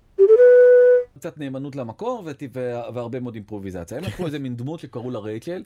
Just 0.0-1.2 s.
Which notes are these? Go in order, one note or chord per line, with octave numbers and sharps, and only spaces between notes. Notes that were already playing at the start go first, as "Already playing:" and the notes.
G4
A4
B4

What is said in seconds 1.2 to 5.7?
קצת נאמנות למקור וט- והרבה מאוד אימפרוביזציה. הם לקחו איזה מין דמות שקראו לה רייצ'ל.